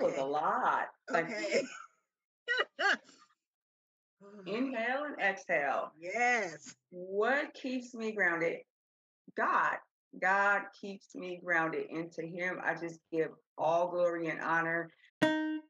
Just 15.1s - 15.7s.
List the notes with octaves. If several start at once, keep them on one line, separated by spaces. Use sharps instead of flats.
D#4